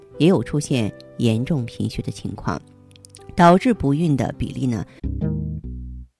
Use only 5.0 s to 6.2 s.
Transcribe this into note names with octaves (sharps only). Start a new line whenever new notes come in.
C2 G2
D#2 A2 D#3 G#3
B1